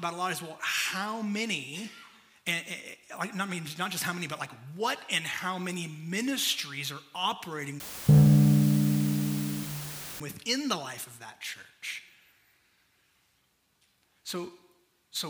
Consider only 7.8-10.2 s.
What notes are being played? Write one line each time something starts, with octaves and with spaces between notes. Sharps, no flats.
D3 G#3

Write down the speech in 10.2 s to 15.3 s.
within the life of that church? So, so